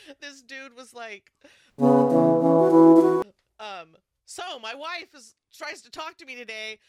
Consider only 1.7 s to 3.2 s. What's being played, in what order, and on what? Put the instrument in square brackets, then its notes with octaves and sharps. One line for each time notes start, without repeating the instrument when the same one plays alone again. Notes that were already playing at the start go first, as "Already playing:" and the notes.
[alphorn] C#3 [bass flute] B3
[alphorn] E3 [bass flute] C#4
[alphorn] E3 [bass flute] C#4
[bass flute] F#4
[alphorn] E3 [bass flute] E4
[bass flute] E4
F#4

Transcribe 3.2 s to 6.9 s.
um, so my wife is tries to talk to me today.